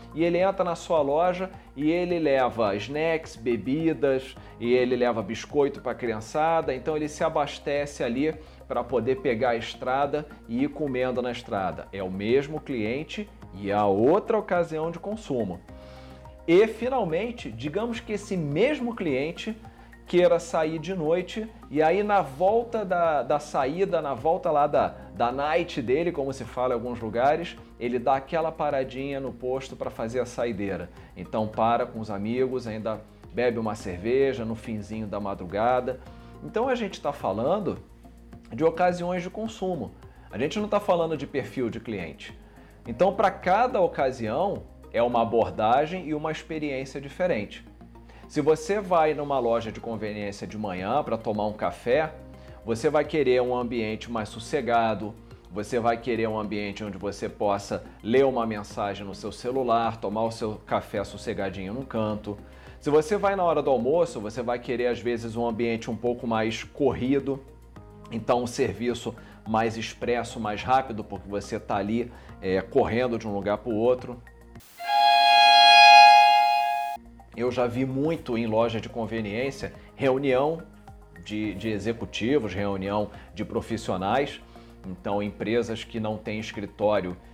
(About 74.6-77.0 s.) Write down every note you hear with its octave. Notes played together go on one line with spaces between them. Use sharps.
F5 G#5